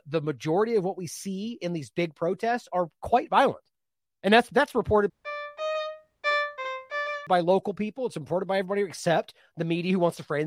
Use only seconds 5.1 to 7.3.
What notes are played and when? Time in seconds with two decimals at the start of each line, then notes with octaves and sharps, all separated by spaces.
5.25 D5
5.59 D#5
6.24 D5
6.58 C5
6.91 D5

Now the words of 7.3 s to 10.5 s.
by local people. It's reported by everybody except the media who wants to frame